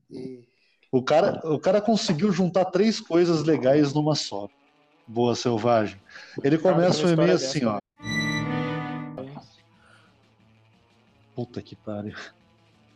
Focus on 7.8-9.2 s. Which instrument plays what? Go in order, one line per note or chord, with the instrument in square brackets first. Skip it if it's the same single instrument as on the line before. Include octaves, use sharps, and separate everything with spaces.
[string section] A#1 A2 B6 [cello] D#3 D4
[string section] B3